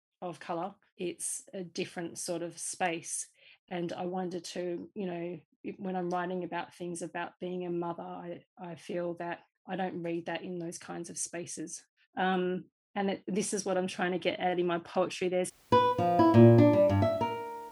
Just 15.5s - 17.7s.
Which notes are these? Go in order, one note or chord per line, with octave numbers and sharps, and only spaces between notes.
B4
F3
E4
A#2
D4
G3
G2
E5
A#4